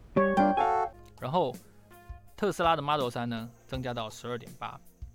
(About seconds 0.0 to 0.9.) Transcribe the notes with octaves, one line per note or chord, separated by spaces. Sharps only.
G3 G4 C#5
G3 A#3 D4 F4 G5
F#4 A4 F5 G#5